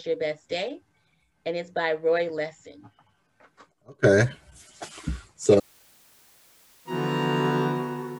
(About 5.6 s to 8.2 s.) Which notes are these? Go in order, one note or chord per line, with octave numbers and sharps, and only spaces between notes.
D3 E3 F3 B3 F#4 A#5